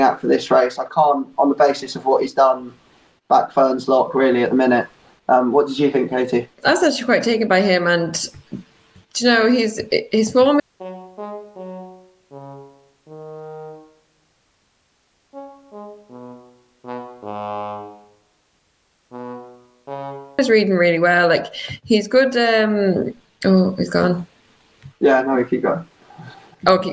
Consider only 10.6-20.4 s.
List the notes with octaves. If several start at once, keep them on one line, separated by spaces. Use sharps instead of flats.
F#3
G#3
F#3
C#3
D#3
C#4
G#3
B2
B2
G#2
B2
C#3